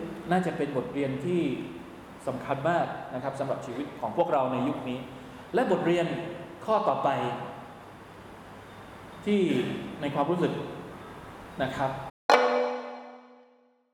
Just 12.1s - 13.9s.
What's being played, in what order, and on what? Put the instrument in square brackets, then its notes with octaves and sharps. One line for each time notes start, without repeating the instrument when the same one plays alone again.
[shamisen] B3 D5 G#5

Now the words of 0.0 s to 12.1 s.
น่าจะเป็นบทเรียนที่สำคัญมากนะครับสำหรับชีวิตของพวกเราในยุคนี้และบทเรียนข้อต่อไปที่ในความรู้สึกนะครับ